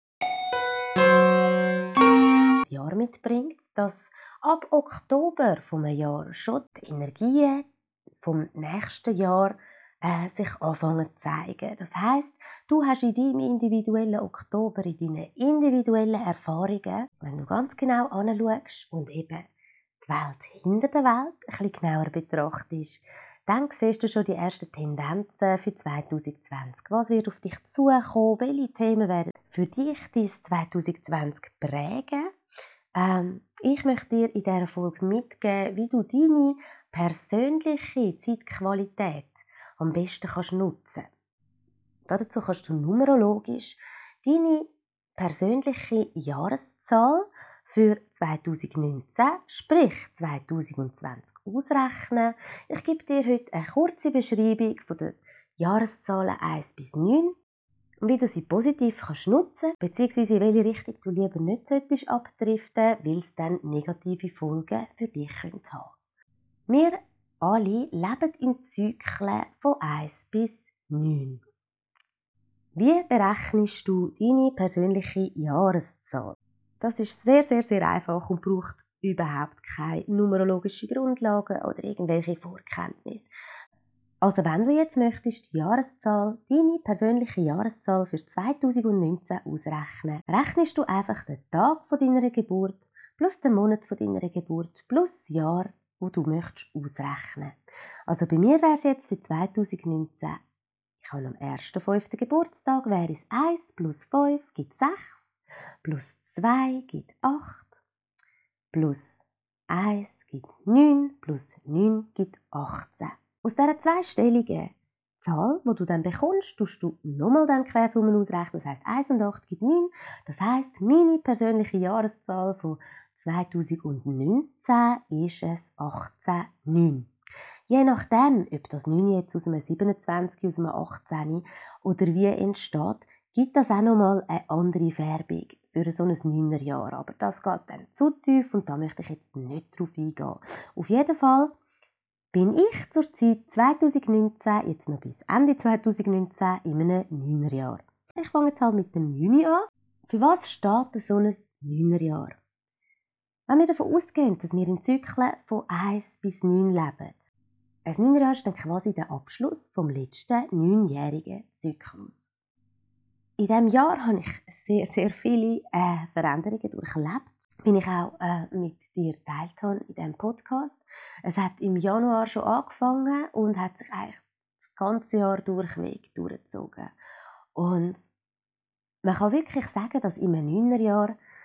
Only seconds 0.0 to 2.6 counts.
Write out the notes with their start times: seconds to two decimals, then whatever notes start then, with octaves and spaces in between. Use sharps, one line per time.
0.22 F#5
0.53 B4
0.96 F#3 C5 C6
1.97 C4 A#4 C#6